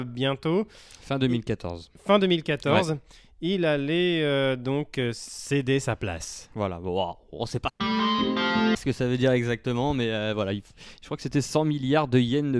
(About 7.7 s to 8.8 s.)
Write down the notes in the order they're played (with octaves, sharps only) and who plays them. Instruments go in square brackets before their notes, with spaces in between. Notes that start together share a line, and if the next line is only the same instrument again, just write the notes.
[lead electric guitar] G3 [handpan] A3
[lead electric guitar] G#3
[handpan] C4 D#4 G4
[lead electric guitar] F3
[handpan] A3